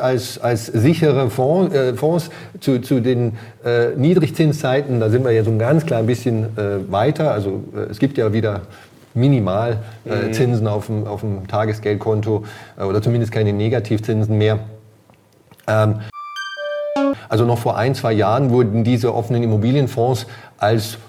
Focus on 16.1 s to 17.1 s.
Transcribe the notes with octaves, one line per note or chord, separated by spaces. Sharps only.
D6
G6
D5
C#4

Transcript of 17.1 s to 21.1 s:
also noch vor ein, zwei Jahren wurden diese offenen Immobilienfonds als